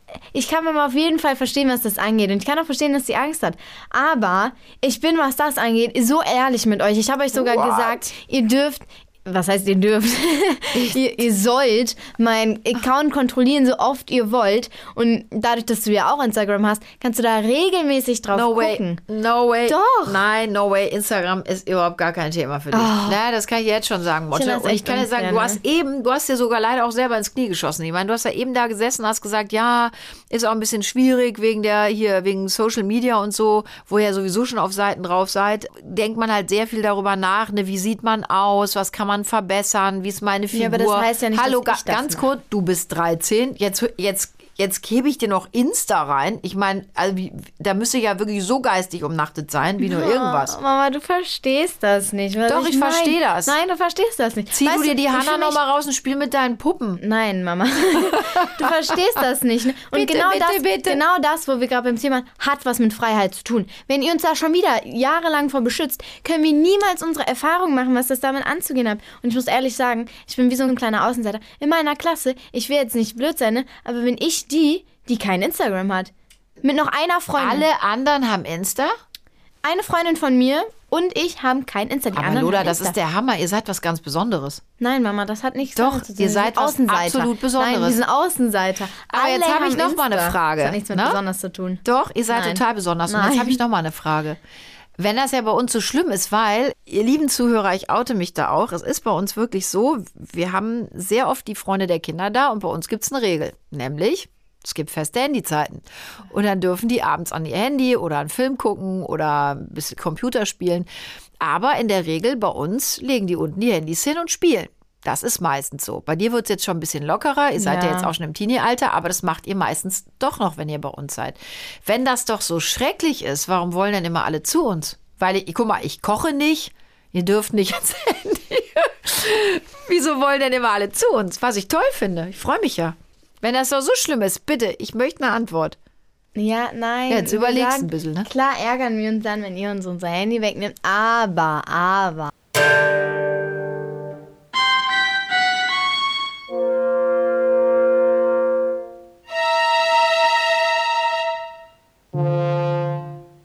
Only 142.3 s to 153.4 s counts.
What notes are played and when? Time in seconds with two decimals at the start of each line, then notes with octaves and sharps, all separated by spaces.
142.55 D3 D#3 G3
144.54 G5 C6
144.87 G5 B6
145.30 F#5 B6
145.70 C#6
146.50 A#3 F4 C5
149.32 E5 A#5
152.14 D3 F3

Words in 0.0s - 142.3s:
Ich kann Mama auf jeden Fall verstehen, was das angeht. Und ich kann auch verstehen, dass sie Angst hat. Aber ich bin, was das angeht, so ehrlich mit euch. Ich habe euch sogar What? gesagt, ihr dürft. Was heißt, ihr dürft? ihr, ihr sollt meinen Account kontrollieren, so oft ihr wollt. Und dadurch, dass du ja auch Instagram hast, kannst du da regelmäßig drauf No way. gucken. No way. Doch. Nein, no way. Instagram ist überhaupt gar kein Thema für dich. Na, das kann ich jetzt schon sagen, Motte. Und ich kann dir sagen, du ne? hast eben, du hast dir sogar leider auch selber ins Knie geschossen. Ich meine, du hast ja eben da gesessen, hast gesagt, ja, ist auch ein bisschen schwierig wegen der hier, wegen Social Media und so, wo ihr sowieso schon auf Seiten drauf seid. Denkt man halt sehr viel darüber nach, ne, wie sieht man aus, was kann man verbessern, wie ist meine Figur. Ja, aber das heißt ja nicht, Hallo, dass ich das ganz mache. kurz, du bist 13, jetzt, jetzt, jetzt gebe ich dir noch Insta rein. Ich meine, also, wie- da müsste ich ja wirklich so geistig umnachtet sein, wie nur irgendwas. Oh, Mama, du verstehst das nicht. Doch, ich mein. verstehe das. Nein, du verstehst das nicht. Zieh Weißt du dir die ich Hanna fühl noch mich- mal raus und spiel mit deinen Puppen. Nein, Mama. Du verstehst das nicht. ne? Und Bitte, genau, bitte, das, bitte. genau das, wo wir gerade beim Thema hat was mit Freiheit zu tun. Wenn ihr uns da schon wieder jahrelang vor beschützt, können wir niemals unsere Erfahrung machen, was das damit anzugehen hat. Und ich muss ehrlich sagen, ich bin wie so ein kleiner Außenseiter. In meiner Klasse, ich will jetzt nicht blöd sein, ne? aber wenn ich die, die kein Instagram hat, mit noch einer Freundin, Alle anderen haben Insta? eine Freundin von mir und ich haben kein Insta. Die Aber anderen Lola, das Insta. ist der Hammer. Ihr seid was ganz Besonderes. Nein, Mama, das hat nichts Doch, zu tun. ihr seid was Außenseiter. absolut Besonderes. Nein, wir sind Außenseiter. Aber jetzt Alle habe ich noch mal eine Insta. Frage, Das hat nichts mit ne? besonders zu tun. Doch, ihr seid Nein. total besonders. Und Nein. jetzt habe ich noch mal eine Frage. Wenn das ja bei uns so schlimm ist, weil, ihr lieben Zuhörer, ich oute mich da auch, es ist bei uns wirklich so, wir haben sehr oft die Freunde der Kinder da und bei uns gibt es eine Regel, nämlich es gibt feste Handyzeiten. Und dann dürfen die abends an ihr Handy oder einen Film gucken oder ein bisschen Computer spielen. Aber in der Regel bei uns legen die unten die Handys hin und spielen. Das ist meistens so. Bei dir wird es jetzt schon ein bisschen lockerer. Ihr seid ja, Ja. jetzt auch schon im Teenie-Alter, aber das macht ihr meistens doch noch, wenn ihr bei uns seid. Wenn das doch so schrecklich ist, warum wollen denn immer alle zu uns? Weil, ich, guck mal, ich koche nicht, ihr dürft nicht ans Handy. Wieso wollen denn immer alle zu uns? Was ich toll finde. Ich freue mich ja. Wenn das doch so schlimm ist, bitte, ich möchte eine Antwort. Ja, nein. Ja, jetzt wir überlegst sagen, ein bisschen, ne? Klar ärgern wir uns dann, wenn ihr uns unser Handy wegnimmt, aber, aber.